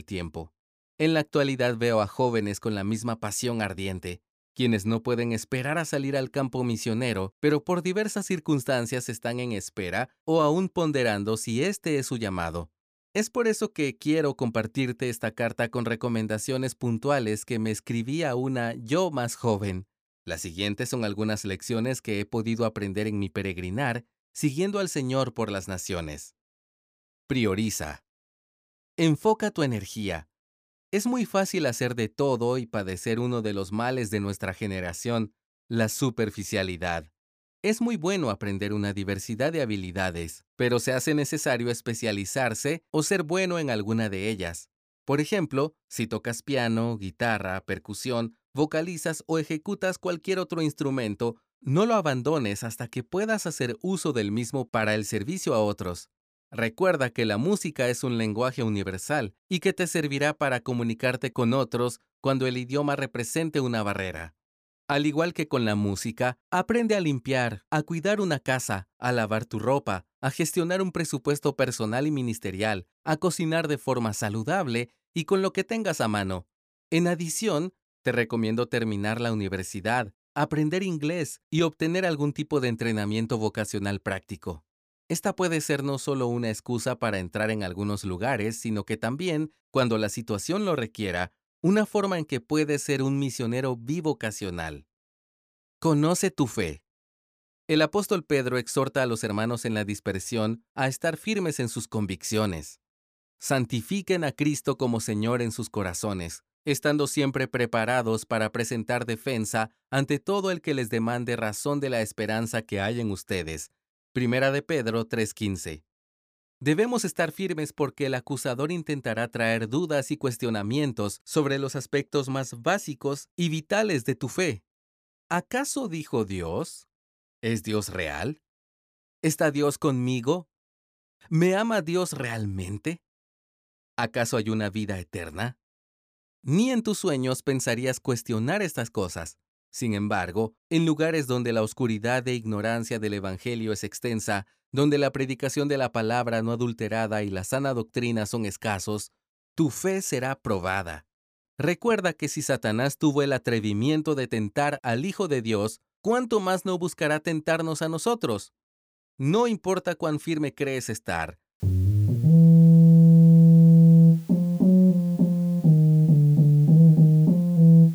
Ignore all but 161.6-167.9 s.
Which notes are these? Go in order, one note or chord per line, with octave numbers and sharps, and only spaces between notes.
F#2
G#2
A#2
D#3
E3
F3
F#3
F3
F3
D#3
D3
D3
D#3
E3
D#3
D#3
F3
E3